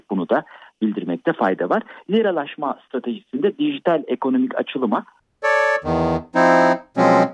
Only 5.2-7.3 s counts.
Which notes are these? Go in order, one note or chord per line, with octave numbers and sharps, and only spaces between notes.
A4 C#5 D5
E2 D#3
F3 C4 D#4 E4
B2 F3 F#3 G#3 C4 C#4